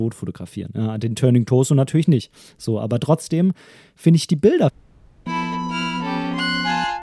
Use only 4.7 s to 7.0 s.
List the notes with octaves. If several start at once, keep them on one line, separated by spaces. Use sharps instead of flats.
F3 B3 E4 A4 B5
E4 F6
C#4 G4 A4
C6 F#6
F4 G#5 A5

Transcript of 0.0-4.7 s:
Boot fotografieren. Ja, den Turning Torso natürlich nicht. So, aber trotzdem finde ich die Bilder